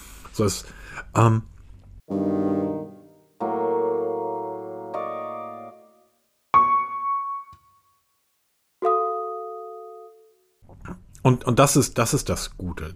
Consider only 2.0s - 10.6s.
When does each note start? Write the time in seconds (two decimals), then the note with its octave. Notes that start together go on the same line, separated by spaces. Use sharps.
2.10 B1 G2 D#3
3.40 A2 F#3 A#3
4.94 D5 D#5 F5 C#6
6.54 C#6
8.82 F#4 A4 F5 D#6